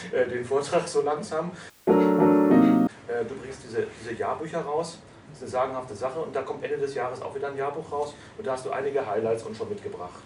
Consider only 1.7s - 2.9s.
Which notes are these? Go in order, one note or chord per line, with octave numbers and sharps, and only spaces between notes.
F#3 A3 D4 F#4 A#4
F#3 A3 D4 F#4 A#4
C3 F#3 A#3 D#4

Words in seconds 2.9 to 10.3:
Äh, du bringst diese, diese Jahrbücher raus. Das ist eine sagenhafte Sache. Und da kommt Ende des Jahres auch wieder ein Jahrbuch raus. Und da hast du einige Highlights uns schon mitgebracht.